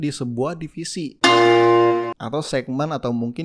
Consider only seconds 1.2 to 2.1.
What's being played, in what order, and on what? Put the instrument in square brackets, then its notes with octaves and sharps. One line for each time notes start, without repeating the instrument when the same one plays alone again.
[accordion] A#2 [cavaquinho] F4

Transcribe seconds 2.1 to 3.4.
atau segmen atau mungkin